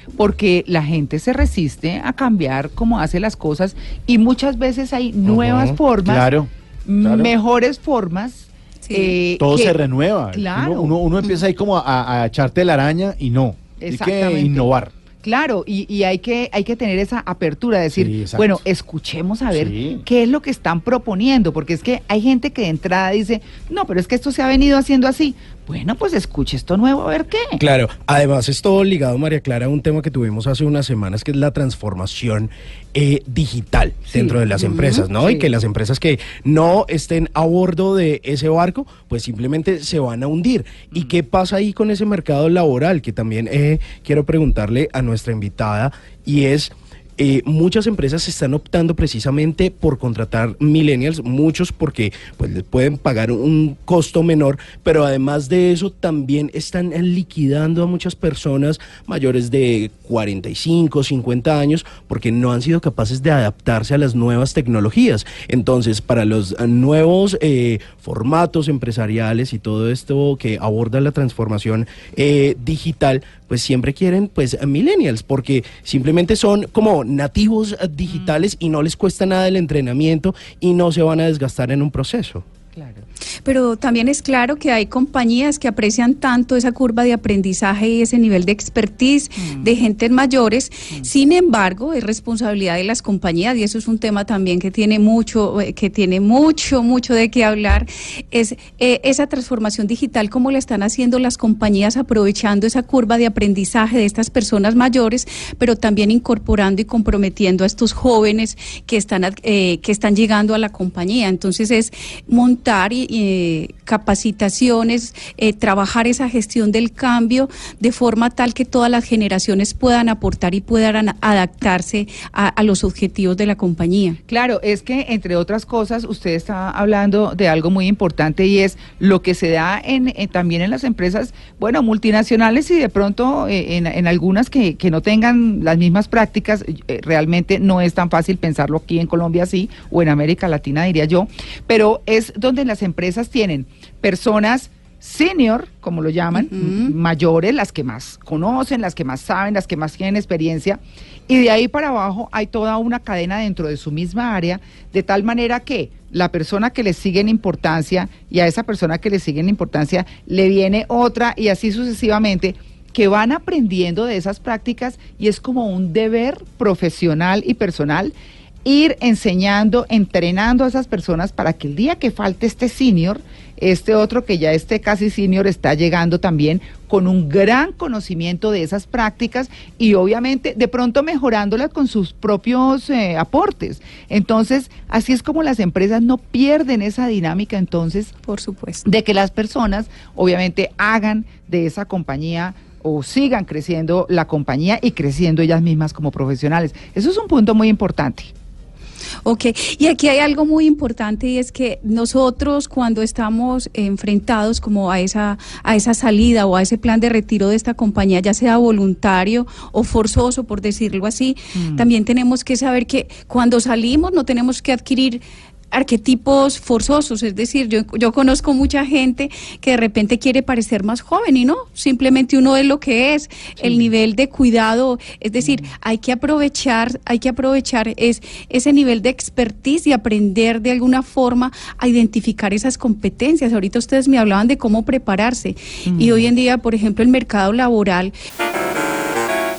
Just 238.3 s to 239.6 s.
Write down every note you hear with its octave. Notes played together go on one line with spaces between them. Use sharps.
A3 A#3 D4 D#4 F4
D2 F#3 G3 C4 E4 F4
D3 D#3 F#3 G#3 A#3 E4
A#2 G4
A2 F#3 C#4 E4 F4 C#5